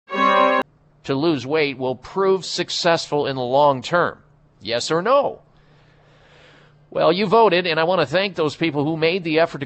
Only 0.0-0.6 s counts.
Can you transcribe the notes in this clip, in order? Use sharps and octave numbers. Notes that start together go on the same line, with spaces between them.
G3 C4 C#5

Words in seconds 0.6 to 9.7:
to lose weight will prove successful in the long term? Yes or no? Well, you voted, and I want to thank those people who made the effort to